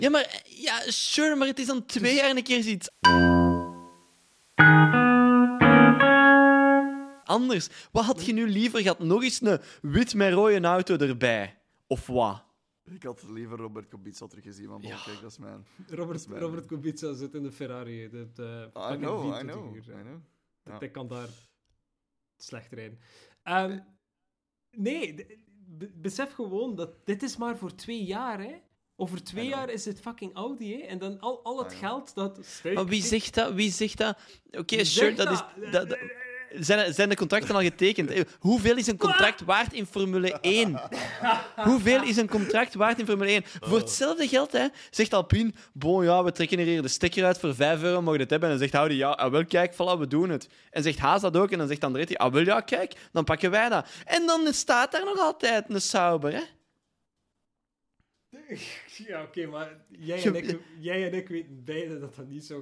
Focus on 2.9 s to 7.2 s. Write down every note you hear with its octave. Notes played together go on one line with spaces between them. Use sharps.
F2 B5 G6
D#3 G#4 F#6
B3
D#3 A#3 B3 C#4
C#4 C#5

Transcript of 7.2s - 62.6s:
anders. Wat had je nu liever gehad? Nog eens een wit met rode auto erbij? Of wat? Ik had liever Robert Kubica teruggezien, want Ja. kijk, dat is mijn... Robert, Robert Kubica zit in de Ferrari. Dat, eh, I know, I 24 know, I know. Ja. Dat kan daar slecht rijden. Ehm, nee, besef gewoon dat dit is maar voor twee jaar, hè. Over twee jaar is het fucking Audi, hè. En dan al, al het geld dat... Maar wie zegt dat? Wie zegt dat? Oké, sure, zegt dat is... dat- zijn, zijn de contracten al getekend? Eh, Hoeveel is een contract waard in Formule 1? Hoeveel is een contract waard in Formule 1? Voor hetzelfde geld, hè, zegt Alpine, bon, ja, we trekken er hier de stekker uit voor 5 euro, mogen het hebben. En dan zegt Audi, ja, ah, wel, kijk, voilà, we doen het. En zegt Haas dat ook, en dan zegt Andretti, ah, wel, ja, kijk, dan pakken wij dat. En dan staat daar nog altijd een Sauber, hè. Ja, oké, maar jij en, ik, jij en ik weten beide dat dat niet zo